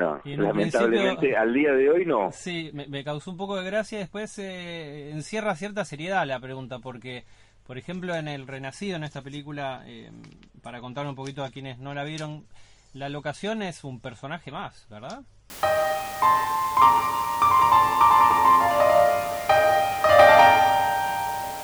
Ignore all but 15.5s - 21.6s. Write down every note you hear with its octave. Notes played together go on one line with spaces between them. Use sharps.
D#5 G5
A5 C6
C6
A#5 D6
D6
C6
A#5
A5 C6
A#5 D6
A5 C6
A#5 D6
A#5 D6
A5 C6
F5 A5
D5 F5
D#5
D5 F5
D#5 G5
D#5
D5 F5
D#5 G5
F5 A5
G5 A#5